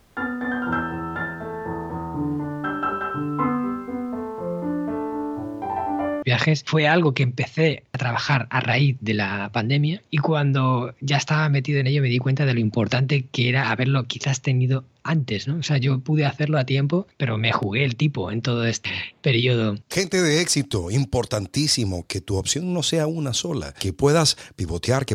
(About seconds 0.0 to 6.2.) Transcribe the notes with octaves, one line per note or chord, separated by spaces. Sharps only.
B3 F6 A6
B3 A6
G6
E2 F6
E6 G6
E2
E2 F6 A6
A3
E2
E2
D3
D4
G3 E6 G6
E6 G6
G3
E6 G6
D3
B3 C6 E6
G3
B3
A3
F3
D4
A3
D4
A2
G3 G5
A5
E5 G5
D4
D5 F5